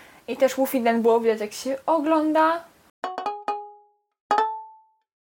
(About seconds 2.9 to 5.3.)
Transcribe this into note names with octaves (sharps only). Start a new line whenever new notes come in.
F#4
F#4
G#4
G#4
G#4
A4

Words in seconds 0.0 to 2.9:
i też Wolfenden było widać, jak się ogląda